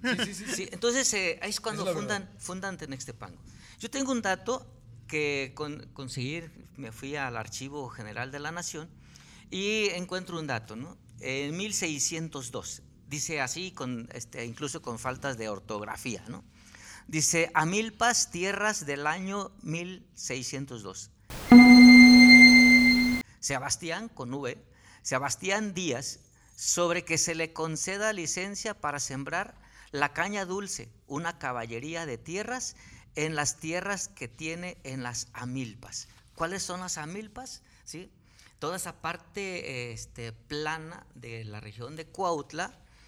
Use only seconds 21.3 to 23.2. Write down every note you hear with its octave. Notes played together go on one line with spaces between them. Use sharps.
B3 C7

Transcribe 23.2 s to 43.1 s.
Sebastián, con V, Sebastián Díaz, sobre que se le conceda licencia para sembrar la caña dulce, una caballería de tierras en las tierras que tiene en las amilpas. ¿Cuáles son las amilpas? ¿Sí? Toda esa parte este, plana de la región de Cuautla